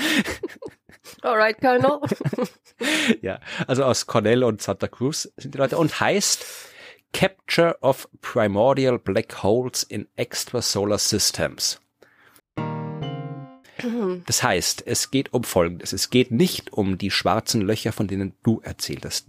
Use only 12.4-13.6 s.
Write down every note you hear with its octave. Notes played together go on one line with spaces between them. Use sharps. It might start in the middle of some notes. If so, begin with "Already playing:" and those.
A#2 D#3 G3 A#3 A#5
C#3 C4 F5 F#7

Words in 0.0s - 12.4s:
Alright, Colonel. ja, also aus Cornell und Santa Cruz sind die Leute und heißt Capture of Primordial Black Holes in Extrasolar Systems.